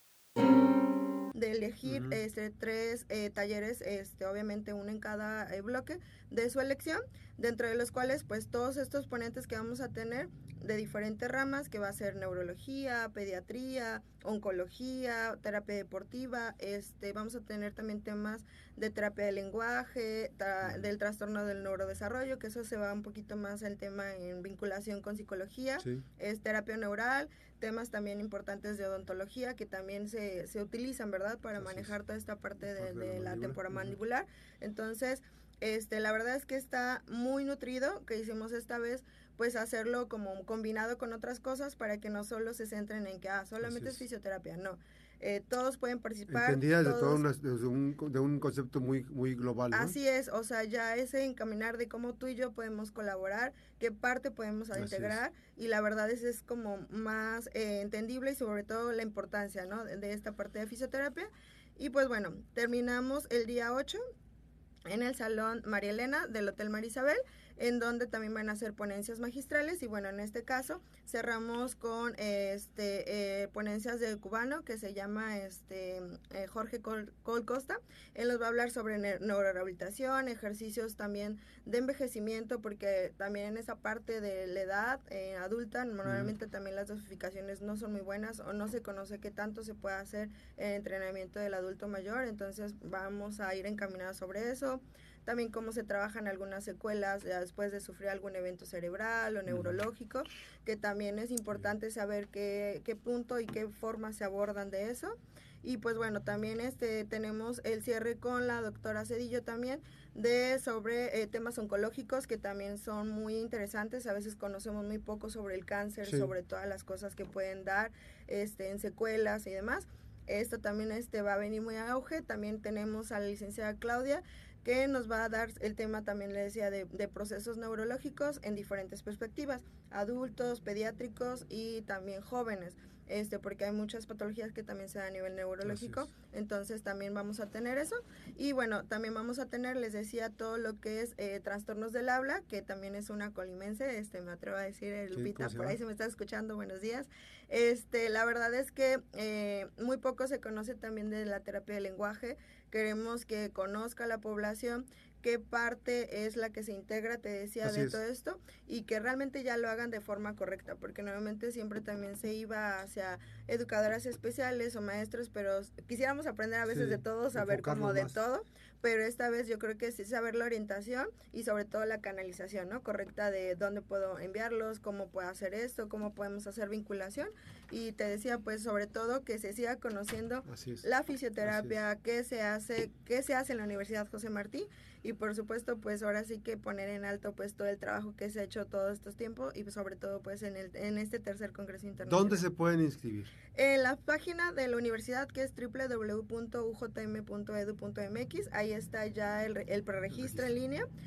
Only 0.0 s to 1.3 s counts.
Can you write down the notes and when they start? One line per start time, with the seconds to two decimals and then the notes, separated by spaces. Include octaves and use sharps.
0.36 G3 C4 C#4 G#4 A#4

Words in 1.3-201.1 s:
de elegir este tres eh, talleres, este obviamente uno en cada eh, bloque de su elección, dentro de los cuales pues todos estos ponentes que vamos a tener de diferentes ramas, que va a ser neurología, pediatría, oncología, terapia deportiva, este vamos a tener también temas de terapia del lenguaje, tra- del trastorno del neurodesarrollo, que eso se va un poquito más al tema en vinculación con psicología Sí. es terapia neural, temas también importantes de odontología que también se, se utilizan, ¿verdad? Para manejar toda esta parte de, la la mandíbula. tempora Ujú. mandibular. Entonces, este, la verdad es que está muy nutrido, que hicimos esta vez, pues hacerlo como combinado con otras cosas para que no solo se centren en que, ah, solamente es es. fisioterapia, no. eh, todos pueden participar. Entendidas de, todo un, de un concepto muy, muy global. Así es, o sea, ya ese encaminar de cómo tú y yo podemos colaborar, qué parte podemos integrar, y la verdad es, es como más eh, entendible y sobre todo la importancia, ¿no? De, de esta parte de fisioterapia. Y pues bueno, terminamos el día 8 en el Salón María Elena del Hotel Marisabel en donde también van a hacer ponencias magistrales. Y bueno, en este caso cerramos con este eh, ponencias del cubano que se llama este eh, Jorge Col, Costa. Él nos va a hablar sobre neurorehabilitación, ejercicios también de envejecimiento, porque también en esa parte de la edad eh, adulta normalmente también las dosificaciones no son muy buenas o no se conoce qué tanto se puede hacer en entrenamiento del adulto mayor, entonces vamos a ir encaminados sobre eso también cómo se trabajan algunas secuelas después de sufrir algún evento cerebral o neurológico, que también es importante saber qué, qué punto y qué forma se abordan de eso. Y pues bueno, también este tenemos el cierre con la doctora Cedillo también de sobre eh, temas oncológicos que también son muy interesantes. A veces conocemos muy poco sobre el cáncer, sobre todas las cosas que pueden dar este en secuelas y demás. Esto también este va a venir muy a auge. También tenemos a la licenciada Claudia que nos va a dar el tema también le decía de, procesos neurológicos en diferentes perspectivas, adultos, pediátricos y también jóvenes. Este, porque hay muchas patologías que también se dan a nivel neurológico, entonces también vamos a tener eso. Y bueno, también vamos a tener, les decía, todo lo que es eh, trastornos del habla, que también es una colimense, este, me atrevo a decir, eh, Lupita, por ahí se me está escuchando, buenos días. Este, la verdad es que eh, muy poco se conoce también de la terapia del lenguaje, queremos que conozca la población qué parte es la que se integra, te decía, de todo esto, y que realmente ya lo hagan de forma correcta, porque normalmente siempre también se iba hacia educadoras especiales o maestros, pero quisiéramos aprender a veces de todo, saber como de todo, pero esta vez yo creo que sí saber la orientación y sobre todo la canalización, ¿no? Correcta de dónde puedo enviarlos, cómo puedo hacer esto, cómo podemos hacer vinculación, y te decía, pues sobre todo que se siga conociendo la fisioterapia, qué se hace, qué se hace en la Universidad José Martí, y por supuesto pues ahora sí que poner en alto pues todo el trabajo que se ha hecho todos estos tiempos y sobre todo pues en, el, en este tercer Congreso Internacional. ¿Dónde se pueden inscribir? En la página de la universidad que es www.ujm.edu.mx, ahí está ya el, el preregistro en línea,